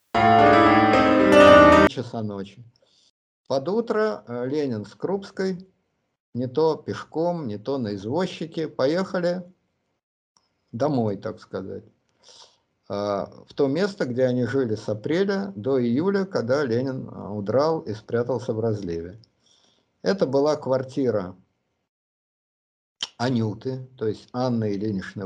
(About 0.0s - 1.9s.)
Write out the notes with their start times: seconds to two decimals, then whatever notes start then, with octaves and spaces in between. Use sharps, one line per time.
0.15 A2 F4
0.39 G#3 D4
0.46 D#4
0.53 E4
0.66 A2
0.93 C4 D#4
1.20 G3
1.32 D4
1.40 D#4
1.45 E2 D4
1.72 G3 D#4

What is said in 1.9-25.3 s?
часа ночи, под утро э, Ленин с Крупской не то пешком, не то на извозчике, поехали домой, так сказать, в то место, где они жили с апреля до июля, когда Ленин а, удрал и спрятался в разливе. Это была квартира Анюты, то есть Анны Ильиничны